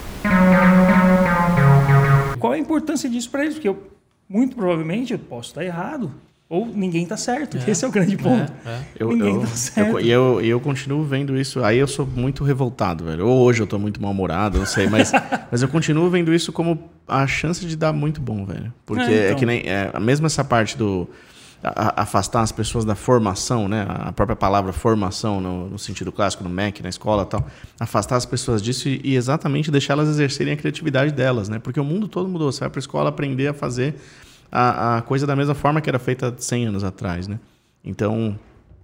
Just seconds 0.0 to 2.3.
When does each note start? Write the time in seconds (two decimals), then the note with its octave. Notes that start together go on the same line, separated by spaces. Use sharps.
0.25 G#3
0.31 F#3
0.52 F3
0.62 F#3
0.88 G#3
0.94 F#3
1.26 F3
1.57 C#3
1.89 C#3
2.04 C#3